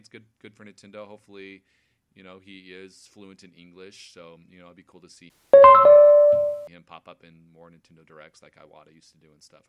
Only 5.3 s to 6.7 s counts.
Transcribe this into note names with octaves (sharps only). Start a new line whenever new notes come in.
C#5
C6
E6
D5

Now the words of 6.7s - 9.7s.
him pop up in more Nintendo directs like Iwata used to do and stuff.